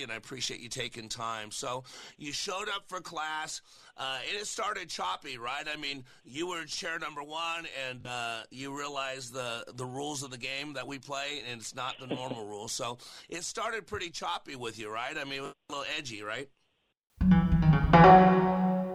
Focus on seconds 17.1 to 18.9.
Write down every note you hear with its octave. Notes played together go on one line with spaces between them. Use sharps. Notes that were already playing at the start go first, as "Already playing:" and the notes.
F#3
E3
E3
D#3
C#3
C#3
E3
F#3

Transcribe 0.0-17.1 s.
and I appreciate you taking time. So you showed up for class, uh, and it started choppy, right? I mean, you were chair number one, and uh, you realized the the rules of the game that we play, and it's not the normal rules. So it started pretty choppy with you, right? I mean, a little edgy, right?